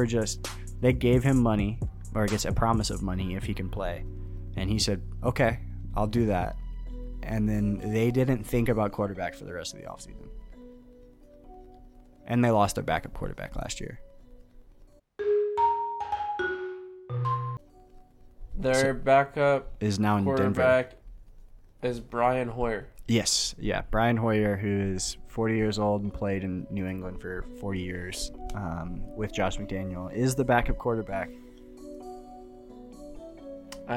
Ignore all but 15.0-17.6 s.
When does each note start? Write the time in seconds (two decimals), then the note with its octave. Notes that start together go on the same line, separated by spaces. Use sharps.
15.19 G#4
15.57 A#5
16.00 G#5
16.12 G#5
16.39 F#4
17.10 B2
17.25 C6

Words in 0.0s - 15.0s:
just, they gave him money, or I guess a promise of money if he can play. And he said, okay, I'll do that. And then they didn't think about quarterback for the rest of the offseason. And they lost their backup quarterback last year.